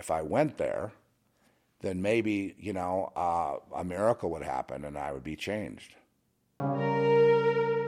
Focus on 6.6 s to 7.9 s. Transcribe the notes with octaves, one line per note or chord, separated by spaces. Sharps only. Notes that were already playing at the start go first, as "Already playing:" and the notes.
Already playing: C#3 G3 C#4
A#4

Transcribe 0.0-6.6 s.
if I went there, then maybe you know uh, a miracle would happen and I would be changed,